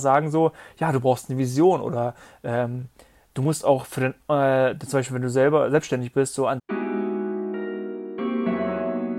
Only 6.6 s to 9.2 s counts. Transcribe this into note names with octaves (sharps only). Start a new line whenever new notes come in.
G#3 B3 D#4 E4 F#4 G4
A#4
A#3 C4 G4 C#6
E2 F#3 A#3 E5 F#5
B3 D#4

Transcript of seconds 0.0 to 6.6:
sagen so, ja, du brauchst eine Vision oder ähm, du musst auch für den, äh, zum Beispiel, wenn du selber selbstständig bist, so an